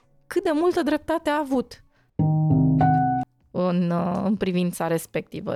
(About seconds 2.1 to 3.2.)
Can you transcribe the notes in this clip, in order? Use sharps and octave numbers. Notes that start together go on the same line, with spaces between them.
D#3
C2
C2 F#5